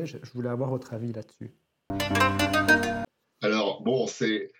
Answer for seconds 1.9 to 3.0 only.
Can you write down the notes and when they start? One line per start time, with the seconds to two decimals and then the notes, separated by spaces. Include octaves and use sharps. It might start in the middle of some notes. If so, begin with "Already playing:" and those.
Already playing: G2 C3
2.00 D4
2.10 G2 A#3
2.20 C4
2.39 G2 D4
2.53 D#4
2.68 A#3 D#4
2.83 F4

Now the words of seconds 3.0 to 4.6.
Alors, bon, c'est.